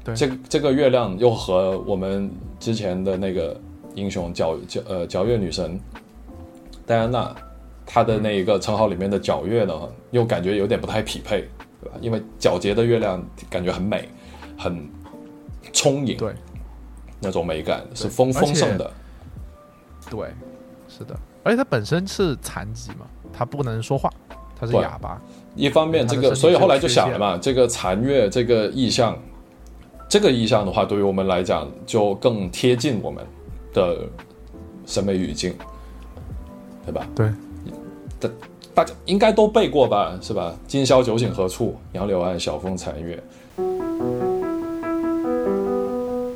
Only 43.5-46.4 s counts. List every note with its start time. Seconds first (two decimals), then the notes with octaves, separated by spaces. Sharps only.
43.58 F#3
43.80 E4
44.00 B2
44.20 F#3
44.42 E4
44.62 E4
44.83 E4
45.03 E4
45.24 B3
45.46 G3
45.66 B3
45.87 B3
46.07 B3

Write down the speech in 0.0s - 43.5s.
这这个月亮又和我们之前的那个英雄皎皎呃皎月女神戴安娜，她的那一个称号里面的皎月呢，又感觉有点不太匹配，对吧？因为皎洁的月亮感觉很美，很充盈，对，那种美感是丰丰盛的，对，是的。而且他本身是残疾嘛，他不能说话，他是哑巴。一方面，这个所以后来就想了嘛，这个残月这个意象，这个意象的话，对于我们来讲就更贴近我们的审美语境，对吧？对，大大家应该都背过吧，是吧？今宵酒醒何处？杨柳岸，晓风残月，